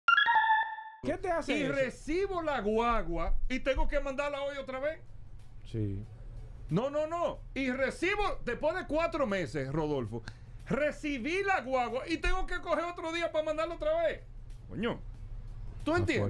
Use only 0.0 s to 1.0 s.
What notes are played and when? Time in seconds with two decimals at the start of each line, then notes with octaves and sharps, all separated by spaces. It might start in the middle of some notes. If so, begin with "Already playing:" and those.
0.08 F6
0.17 G#6
0.26 A#5
0.35 A5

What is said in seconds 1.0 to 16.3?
¿Qué te hace Y eso? recibo la guagua y tengo que mandarla hoy otra vez. Sí. No, no, no. Y recibo, después de cuatro meses, Rodolfo, recibí la guagua y tengo que coger otro día para mandarla otra vez. Coño. ¿Tú entiendes?